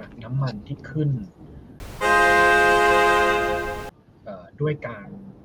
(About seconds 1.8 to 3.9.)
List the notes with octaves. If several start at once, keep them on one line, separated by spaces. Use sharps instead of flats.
G#3 F4 C5